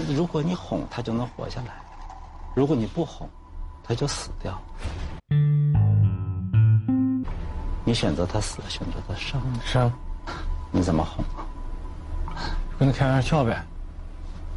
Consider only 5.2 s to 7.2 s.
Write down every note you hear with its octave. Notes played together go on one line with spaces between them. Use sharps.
D3
G#1
F#2
A2
C4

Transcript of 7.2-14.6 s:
你选择他死，选择他生。生。你怎么哄？跟他开玩笑呗。